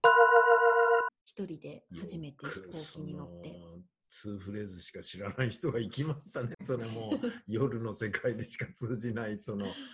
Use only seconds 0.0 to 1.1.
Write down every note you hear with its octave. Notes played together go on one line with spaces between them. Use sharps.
A#4 F5 B5 C6 F#6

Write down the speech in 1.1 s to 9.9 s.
一人で初めて飛行機に乗って。よくそのツーフレーズしか知らない人が行きましたね。それも夜の世界でしか通じない、その、